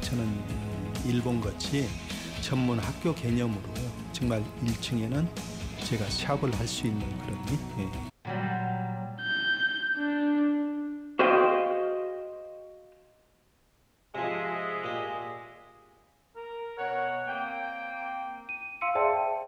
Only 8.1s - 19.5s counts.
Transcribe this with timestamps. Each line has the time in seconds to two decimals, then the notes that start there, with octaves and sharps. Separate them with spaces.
8.25 A#2 F#3 G3
9.22 G6
9.97 D4
11.19 F#4 G#4 C5 D#5 F5 G5
14.15 C3 F3 G#3 G#4 D#5 E5
14.84 A#2 G4
16.36 A#4
16.78 B2 C#5 F#5
17.28 A#3 C4 G5
18.49 D#7
18.81 F5 C6 E6 C#7 D#7
18.95 G#4 C5 D5 E5 G5 A5